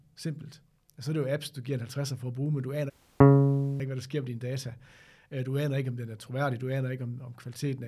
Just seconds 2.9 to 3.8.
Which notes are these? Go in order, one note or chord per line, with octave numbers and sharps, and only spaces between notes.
C#3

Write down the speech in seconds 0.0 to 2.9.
simpelt. Så er det jo apps, du giver en 50'er for at bruge, men du aner